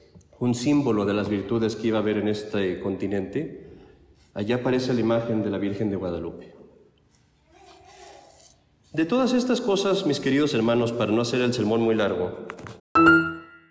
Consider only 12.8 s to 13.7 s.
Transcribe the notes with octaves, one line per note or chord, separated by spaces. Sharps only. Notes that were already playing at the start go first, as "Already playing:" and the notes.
E3 E6
F6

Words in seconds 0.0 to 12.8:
un símbolo de las virtudes que iba a haber en este continente, allá aparece la imagen de la Virgen de Guadalupe. De todas estas cosas, mis queridos hermanos, para no hacer el sermón muy largo,